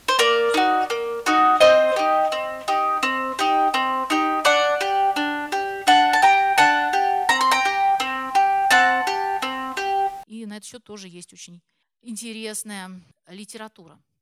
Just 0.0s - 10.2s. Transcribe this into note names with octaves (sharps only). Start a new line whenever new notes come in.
C5
A#3 A#4 D5
D#4 F#4
A#3
D#4 F#4
C4 C5 D#5
D#4 G4
C4
D#4 G4
C4
D#4 G4
C4
D#4 G4
D4 D5 F#5
G4
D4
G4
D4 F#5 A5
A5
G4 G5 A#5
D4 F#5 A5
G4
C4 A#5
C6
G5 A#5
G4
C4
G4
C4 F#5 A5
G4
C4
G4